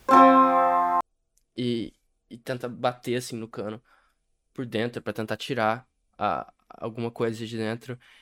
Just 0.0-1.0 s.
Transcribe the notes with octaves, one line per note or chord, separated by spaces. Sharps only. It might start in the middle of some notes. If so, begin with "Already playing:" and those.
F3 C4 C5